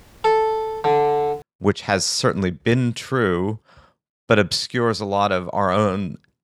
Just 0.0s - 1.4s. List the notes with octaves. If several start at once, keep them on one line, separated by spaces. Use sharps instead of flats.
A4
D3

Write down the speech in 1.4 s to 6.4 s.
which has certainly been true, but obscures a lot of our own